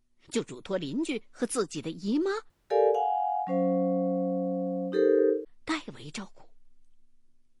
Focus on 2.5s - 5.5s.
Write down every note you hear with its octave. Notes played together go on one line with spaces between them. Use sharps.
G4 A4 A#4 D5 F5 G#5
F5 F#5 G#5
F#3 C#4 C5 F5
D#4 G4 A4 A#4 C5